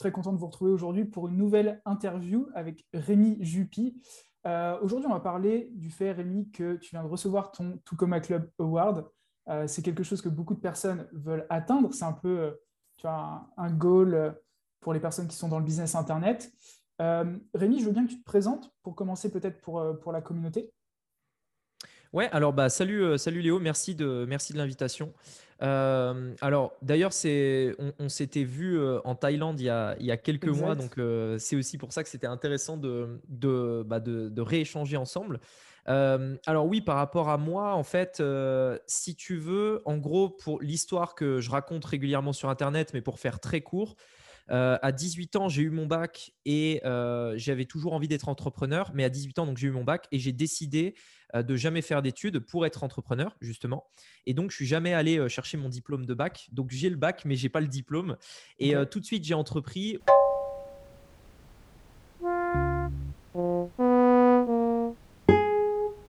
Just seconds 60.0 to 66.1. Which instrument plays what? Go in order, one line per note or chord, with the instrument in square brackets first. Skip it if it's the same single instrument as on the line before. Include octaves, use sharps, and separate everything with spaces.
[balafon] C#5 D#5 G5 C6
[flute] F4
[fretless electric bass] C#2
[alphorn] F3
B3
A#3
[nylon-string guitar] G#4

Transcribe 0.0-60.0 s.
très content de vous retrouver aujourd'hui pour une nouvelle interview avec Rémi Jupy. Euh, aujourd'hui, on va parler du fait, Rémi, que tu viens de recevoir ton Tucoma Club Award. Euh, c'est quelque chose que beaucoup de personnes veulent atteindre. C'est un peu euh, un, goal pour les personnes qui sont dans le business Internet. Rémi, je veux bien que tu te présentes pour commencer peut-être pour, pour la communauté. Ouais, alors bah salut, salut Léo, merci de, merci de l'invitation. Euh, alors d'ailleurs, c'est, on, on s'était vu euh, en Thaïlande il y a, il y a quelques Exact. mois, donc euh, c'est aussi pour ça que c'était intéressant de, de, bah, de, de rééchanger ensemble. Euh, alors oui, par rapport à moi, en fait, si tu veux, en gros, pour l'histoire que je raconte régulièrement sur Internet, mais pour faire très court, euh, à 18 ans, j'ai eu mon bac et euh, j'avais toujours envie d'être entrepreneur. Mais à 18 ans, donc j'ai eu mon bac et j'ai décidé euh, de jamais faire d'études pour être entrepreneur, justement. Et donc, je suis jamais allé chercher mon diplôme de bac. Donc, j'ai le bac, mais j'ai pas le diplôme. Et tout de suite, j'ai entrepris